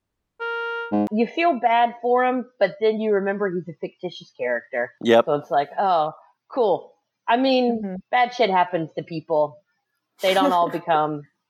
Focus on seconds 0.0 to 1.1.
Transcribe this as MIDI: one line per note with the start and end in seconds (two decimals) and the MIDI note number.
0.40 0.87 70
0.92 1.04 44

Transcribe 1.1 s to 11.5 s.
You feel bad for him, but then you remember he's a fictitious character. Yep. So it's like, oh, cool. I mean, Mhm. bad shit happens to people. They don't all become